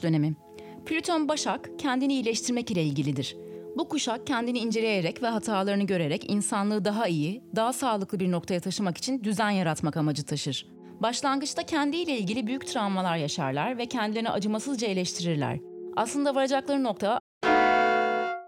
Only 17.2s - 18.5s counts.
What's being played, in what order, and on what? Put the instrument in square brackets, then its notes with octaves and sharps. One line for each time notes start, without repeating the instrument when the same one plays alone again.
[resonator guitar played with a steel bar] A3 B3 D#4 [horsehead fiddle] F#4 F5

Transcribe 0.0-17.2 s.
dönemi. Plüton Başak kendini iyileştirmek ile ilgilidir. Bu kuşak kendini inceleyerek ve hatalarını görerek insanlığı daha iyi, daha sağlıklı bir noktaya taşımak için düzen yaratmak amacı taşır. Başlangıçta kendiyle ilgili büyük travmalar yaşarlar ve kendilerini acımasızca eleştirirler. Aslında varacakları nokta